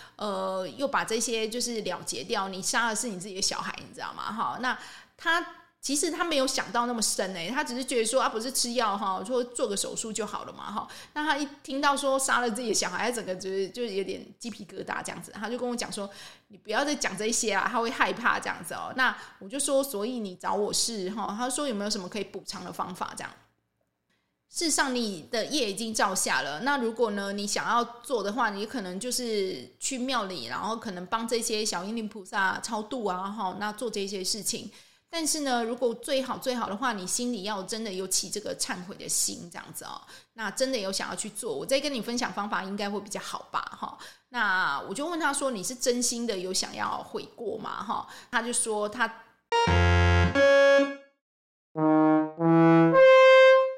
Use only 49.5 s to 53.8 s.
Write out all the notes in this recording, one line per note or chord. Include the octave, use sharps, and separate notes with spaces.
A#4
F2
C#4
D#3
E3
C5